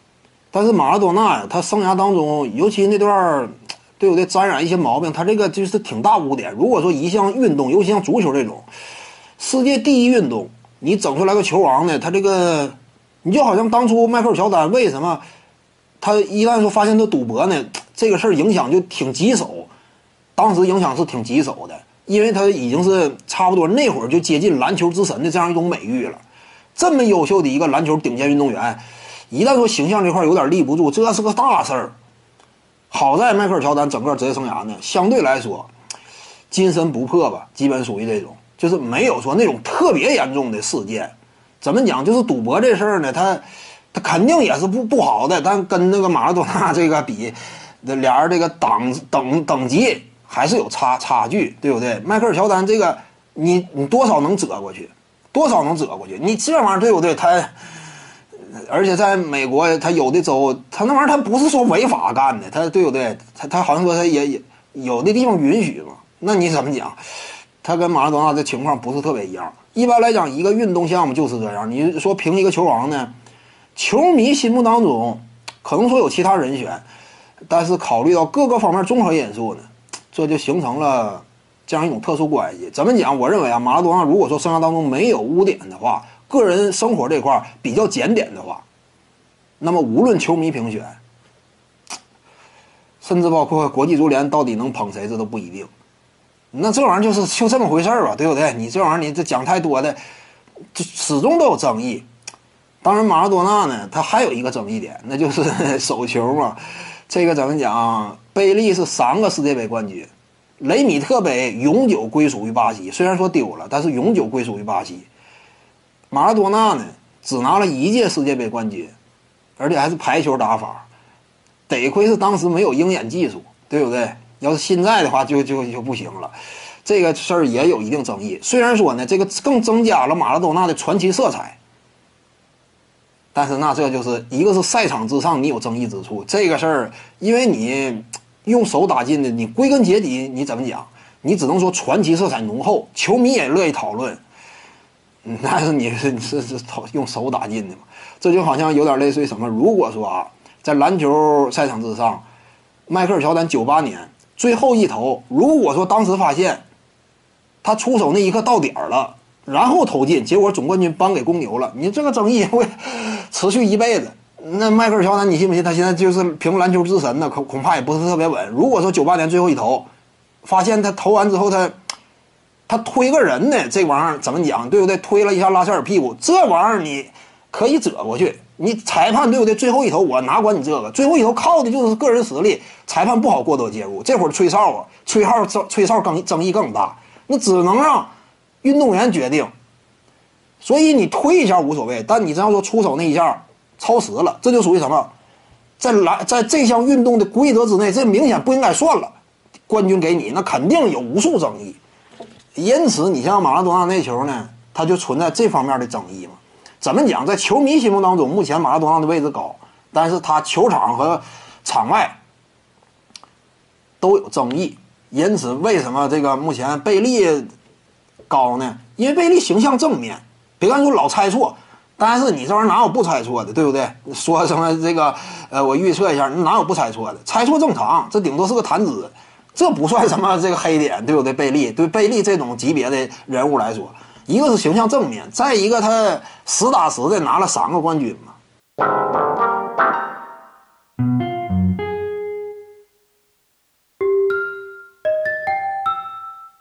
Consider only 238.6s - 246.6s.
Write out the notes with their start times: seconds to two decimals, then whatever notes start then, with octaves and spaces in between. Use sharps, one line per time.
238.79 G1 C#2 G#2 B4 E5 A#5
239.13 A1 F2 D3 D#3
239.37 G3 A#3 A#4
239.78 E3 G3 A3 B3 C4 F#4
239.93 A#5
240.99 B2
241.20 F4
241.50 F#2
241.79 G#4
244.01 G4
244.30 F6
245.05 D#5
245.26 A6
245.47 G5
245.86 E6